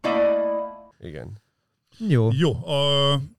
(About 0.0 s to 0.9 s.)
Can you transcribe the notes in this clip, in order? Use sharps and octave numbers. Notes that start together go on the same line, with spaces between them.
A3 A#3 E4 D5 D#5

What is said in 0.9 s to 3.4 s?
igen. Jó. Jó, a,